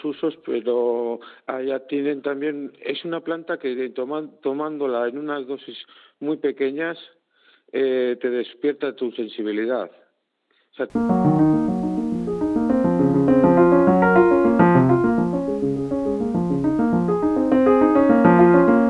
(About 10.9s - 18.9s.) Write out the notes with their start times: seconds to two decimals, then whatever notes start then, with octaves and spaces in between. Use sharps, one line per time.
10.95 A#3
11.09 F#3
11.24 D#3
11.39 D#4
11.53 A#3
11.68 F#3
11.83 D#4
11.97 A#3
12.12 F3
12.27 G#4
12.41 D#4
12.56 A#3
12.70 C4
12.84 F3
12.99 C#3
13.14 C#3
13.28 C4
13.44 F3
13.57 F4
13.72 C#4
13.87 F#3
14.02 A#4
14.16 F4
14.31 C#4
14.45 A#3
14.59 F3
14.75 C3
14.89 F4
15.04 A#3
15.18 F3
15.33 C#4
15.48 G#3
15.62 C#3
15.76 G#4
15.91 C#4
16.05 G#3
16.20 A#3
16.34 F3
16.50 C#3
16.64 D#4
16.79 A#3
16.93 F3
17.08 G#4
17.22 D#4
17.36 C4
17.52 C4
17.66 G#4
17.81 D#4
17.95 C#4
18.09 A#3
18.25 F3
18.39 F4
18.54 C#4
18.68 A#3